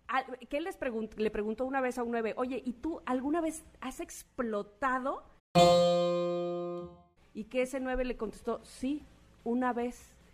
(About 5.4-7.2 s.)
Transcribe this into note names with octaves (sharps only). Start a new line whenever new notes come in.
F3 F4